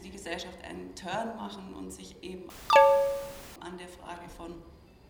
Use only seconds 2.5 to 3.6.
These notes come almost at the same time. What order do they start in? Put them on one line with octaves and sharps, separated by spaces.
D6 A5 C#5